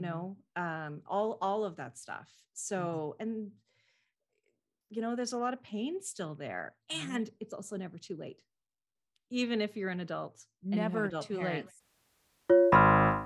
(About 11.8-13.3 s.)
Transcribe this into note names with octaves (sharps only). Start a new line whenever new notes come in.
F4 C#5
G#1 B5 C6 F6